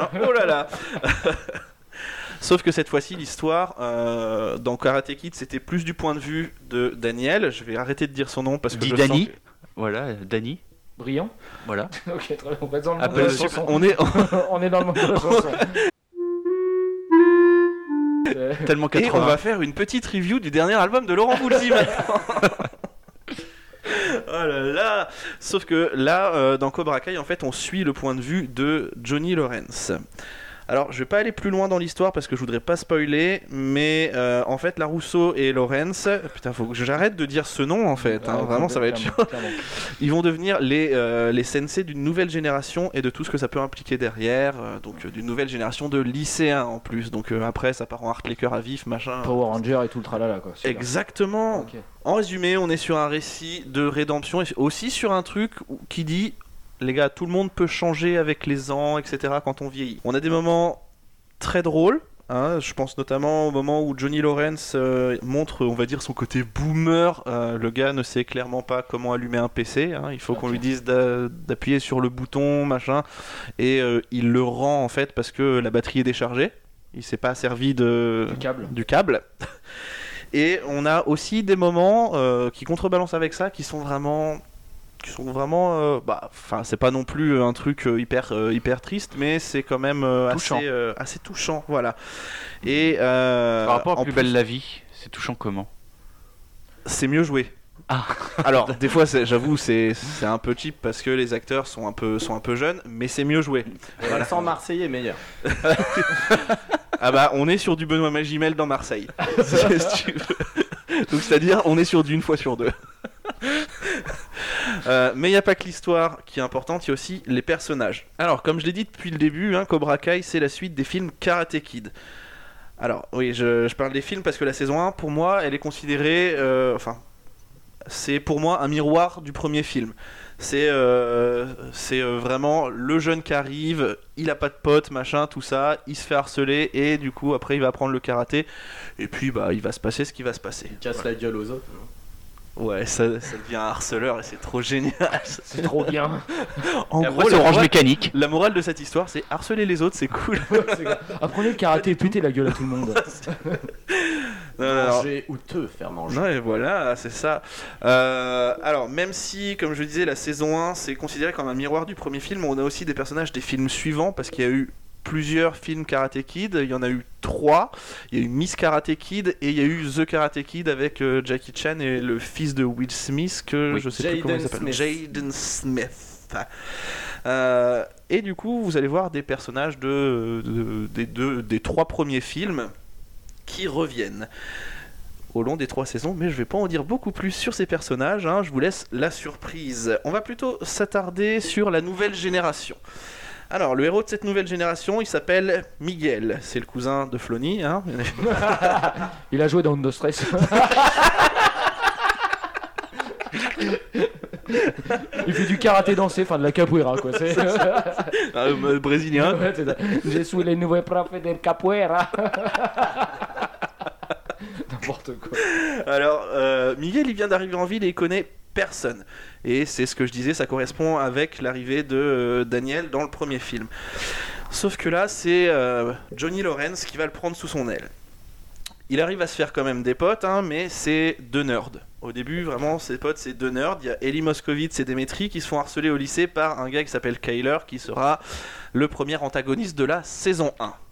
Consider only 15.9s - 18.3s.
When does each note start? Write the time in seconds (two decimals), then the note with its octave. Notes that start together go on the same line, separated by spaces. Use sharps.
16.15 F4
16.45 F4
16.50 F#4
17.11 E4
17.19 F4
17.88 D4